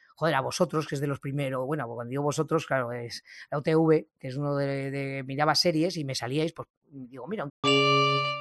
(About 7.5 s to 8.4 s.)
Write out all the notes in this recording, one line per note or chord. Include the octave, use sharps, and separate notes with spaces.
C#3 D5 D6 F7